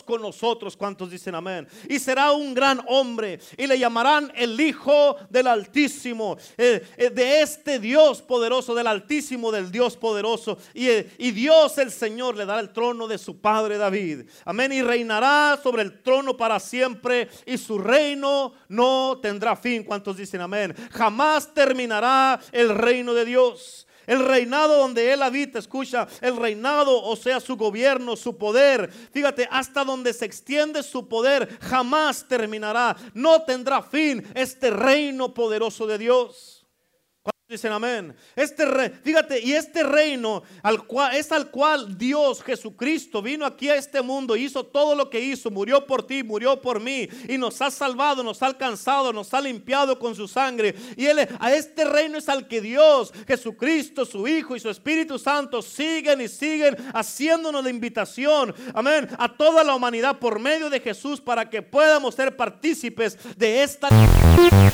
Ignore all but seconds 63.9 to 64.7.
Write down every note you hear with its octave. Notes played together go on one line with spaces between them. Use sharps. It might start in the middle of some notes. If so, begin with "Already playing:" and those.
A2
F1
E2
F4
G2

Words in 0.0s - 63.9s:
con nosotros, ¿cuántos dicen amén? Y será un gran hombre y le llamarán el Hijo del Altísimo, eh, eh, de este Dios poderoso, del Altísimo, del Dios poderoso. Y, eh, y Dios el Señor le dará el trono de su padre David. Amén. Y reinará sobre el trono para siempre y su reino no tendrá fin. ¿Cuántos dicen amén? Jamás terminará el reino de Dios. El reinado donde Él habita, escucha, el reinado, o sea, su gobierno, su poder. Fíjate, hasta donde se extiende su poder, jamás terminará. No tendrá fin este reino poderoso de Dios. Dicen amén. Este rey, fíjate, y este reino al cual, es al cual Dios Jesucristo vino aquí a este mundo, hizo todo lo que hizo, murió por ti, murió por mí, y nos ha salvado, nos ha alcanzado, nos ha limpiado con su sangre. Y él, a este reino es al que Dios, Jesucristo, su Hijo y su Espíritu Santo siguen y siguen haciéndonos la invitación, amén, a toda la humanidad por medio de Jesús para que podamos ser partícipes de esta